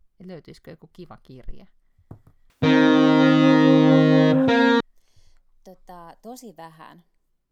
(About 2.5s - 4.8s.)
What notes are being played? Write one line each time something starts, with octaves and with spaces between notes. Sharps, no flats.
D#3 C4
A#3